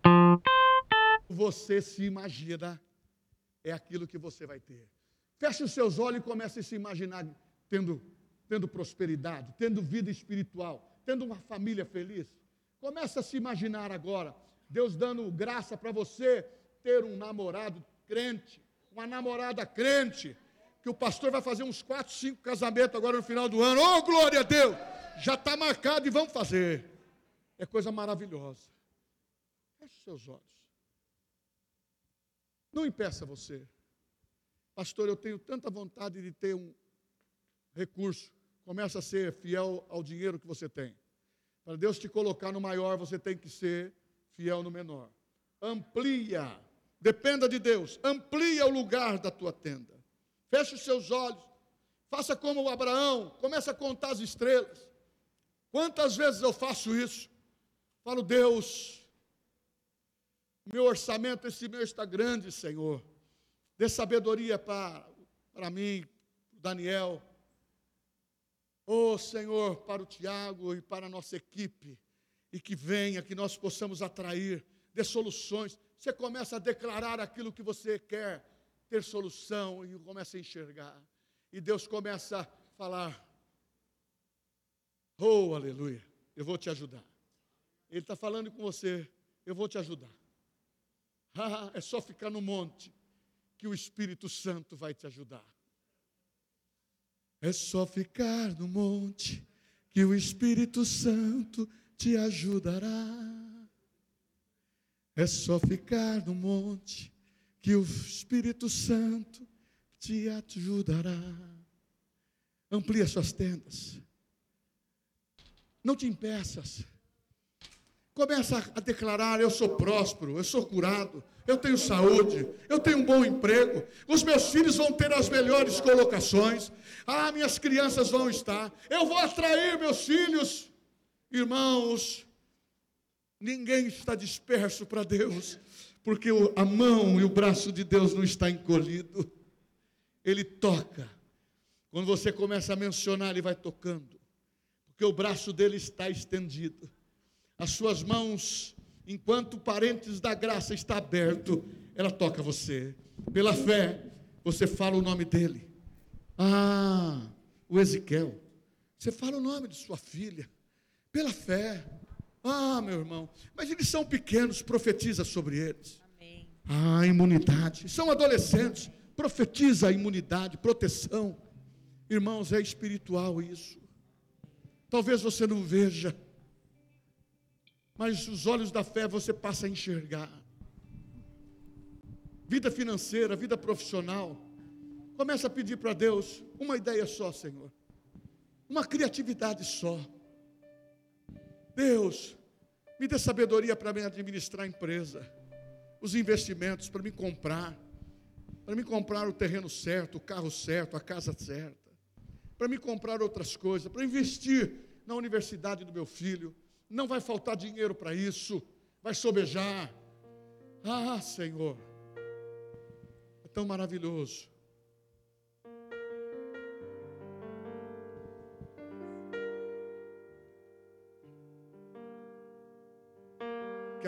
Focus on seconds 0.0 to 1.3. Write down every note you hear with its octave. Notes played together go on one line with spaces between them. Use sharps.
F3
C5
A4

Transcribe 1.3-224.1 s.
você se imagina, é aquilo que você vai ter. Feche os seus olhos e comece a se imaginar tendo, tendo prosperidade, tendo vida espiritual, tendo uma família feliz. Comece a se imaginar agora, Deus dando graça para você ter um namorado crente, uma namorada crente, que o pastor vai fazer uns quatro, cinco casamentos agora no final do ano. Oh, glória a Deus! Já está marcado e vamos fazer. É coisa maravilhosa. Feche seus olhos. Não impeça você. Pastor, eu tenho tanta vontade de ter um recurso. Começa a ser fiel ao dinheiro que você tem. Para Deus te colocar no maior, você tem que ser fiel no menor. Amplia. Dependa de Deus. Amplia o lugar da tua tenda. Feche os seus olhos. Faça como o Abraão. Comece a contar as estrelas. Quantas vezes eu faço isso? Falo, Deus, meu orçamento esse mês está grande, Senhor. Dê sabedoria para, para mim, para Daniel. Oh, Senhor, para o Tiago e para a nossa equipe. E que venha, que nós possamos atrair, dê soluções. Você começa a declarar aquilo que você quer ter solução e começa a enxergar. E Deus começa a falar: Oh, aleluia, eu vou te ajudar. Ele está falando com você, eu vou te ajudar. Ah, é só ficar no monte que o Espírito Santo vai te ajudar. É só ficar no monte que o Espírito Santo te ajudará. É só ficar no monte que o Espírito Santo te ajudará. Amplie as suas tendas. Não te impeças. Começa a declarar: eu sou próspero, eu sou curado, eu tenho saúde, eu tenho um bom emprego, os meus filhos vão ter as melhores colocações, ah, minhas crianças vão estar, eu vou atrair meus filhos. Irmãos, ninguém está disperso para Deus porque a mão e o braço de Deus não está encolhido. Ele toca. Quando você começa a mencionar, ele vai tocando. Porque o braço dele está estendido. As suas mãos, enquanto parentes da graça está aberto, ela toca você. Pela fé, você fala o nome dele. Ah, o Ezequiel. Você fala o nome de sua filha. Pela fé. Ah, meu irmão, mas eles são pequenos, profetiza sobre eles. Amém. Ah, imunidade. São adolescentes, profetiza a imunidade, proteção. Irmãos, é espiritual isso. Talvez você não veja, mas os olhos da fé você passa a enxergar. Vida financeira, vida profissional. Começa a pedir para Deus uma ideia só, Senhor. Uma criatividade só Deus, me dê sabedoria para me administrar a empresa, os investimentos, para me comprar, para me comprar o terreno certo, o carro certo, a casa certa, para me comprar outras coisas, para investir na universidade do meu filho. Não vai faltar dinheiro para isso, vai sobejar. Ah, Senhor, é tão maravilhoso. Que